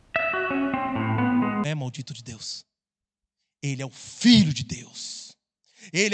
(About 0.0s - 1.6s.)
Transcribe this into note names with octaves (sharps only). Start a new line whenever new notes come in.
E5
F#4
C#4
C4
A2
B3
G#3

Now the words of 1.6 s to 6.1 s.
é maldito de Deus. Ele é o filho de Deus. Ele